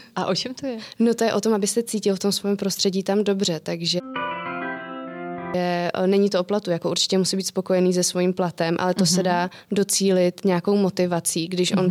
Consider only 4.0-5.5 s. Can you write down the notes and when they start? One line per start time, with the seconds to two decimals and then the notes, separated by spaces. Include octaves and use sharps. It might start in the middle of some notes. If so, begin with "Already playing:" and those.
Already playing: C4
4.16 F3 B4 D5
4.31 E4
4.46 C4 F4
4.61 E4 G4
4.76 C4 E4
5.07 F3 F4
5.38 F3 E4 G4